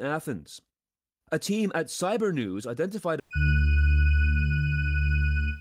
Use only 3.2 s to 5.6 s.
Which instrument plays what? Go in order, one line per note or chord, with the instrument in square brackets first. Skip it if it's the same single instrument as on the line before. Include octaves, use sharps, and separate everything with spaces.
[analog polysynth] D2 F#6 D#7